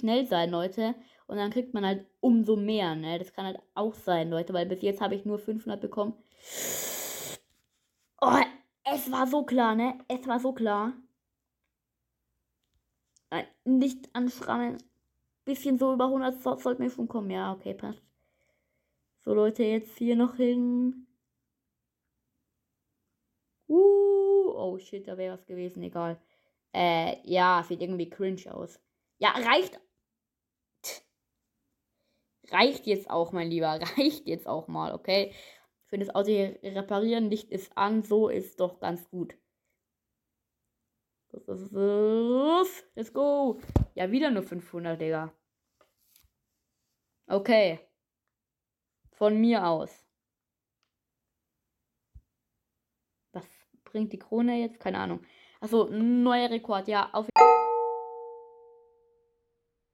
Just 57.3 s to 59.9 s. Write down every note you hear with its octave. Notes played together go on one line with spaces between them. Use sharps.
A#4 F#5 A5